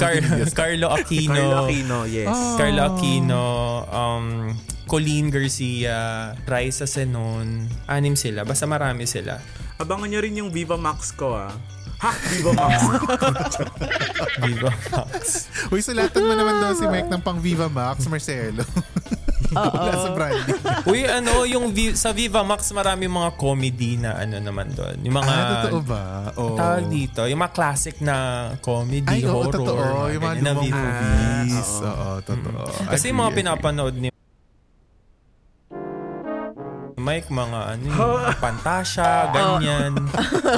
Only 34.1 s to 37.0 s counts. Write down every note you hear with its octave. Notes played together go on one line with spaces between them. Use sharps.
D#2 D3 E3 G3 F4
A3 C#4 D#4
B1 C#3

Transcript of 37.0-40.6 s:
Mike, mga ano, yung Pantasya, ganyan.